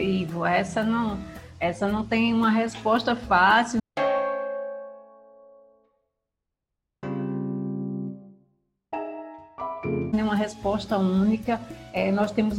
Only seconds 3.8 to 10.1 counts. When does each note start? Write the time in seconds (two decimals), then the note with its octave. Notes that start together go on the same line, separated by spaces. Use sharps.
3.97 A3 C#4 C5 C#5 D#5 G5
7.03 C#3 G3 C4 F4
8.92 D#4 E5 G#5 A#5 E7
9.58 E5 B5 D6
9.83 F1 C#3 A3 F4 D7